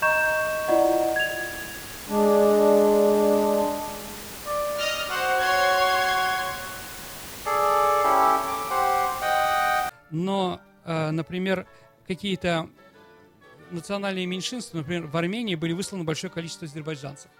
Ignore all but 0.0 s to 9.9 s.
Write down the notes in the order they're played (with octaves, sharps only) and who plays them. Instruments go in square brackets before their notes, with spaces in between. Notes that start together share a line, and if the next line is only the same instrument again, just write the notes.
[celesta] D#5 A#5 C#6 G6 E7
E4 F4 D5 D#5 F#5
G#6 F7
[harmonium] G#3 D4
[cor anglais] D5
[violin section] D#5 D#6 F6
[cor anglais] F#4 [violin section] C5 F#5
[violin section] C#5 C6 G#6
[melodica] G#4 A4 D5
C#4 E4 G4 A4
D6
G4 C5 F#5
D#5 F#5 G5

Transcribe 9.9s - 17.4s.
но, э, например, какие-то национальные меньшинства, например, в Армении были высланы большое количество азербайджанцев.